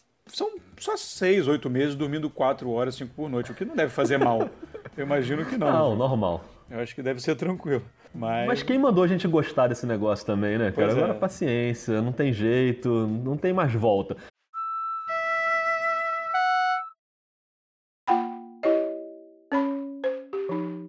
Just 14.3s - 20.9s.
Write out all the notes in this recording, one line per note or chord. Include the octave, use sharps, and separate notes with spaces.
E6
E5
F#5
A#3 F4 F#5 G5 B5
E4 G4 C#5 D#5
C#4 C#5 B5
C5
G4
F3 D#4